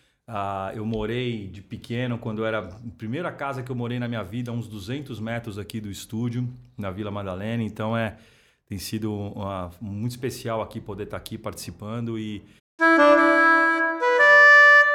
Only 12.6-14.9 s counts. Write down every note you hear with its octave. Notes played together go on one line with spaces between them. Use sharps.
E4
D4
E4
B4
D5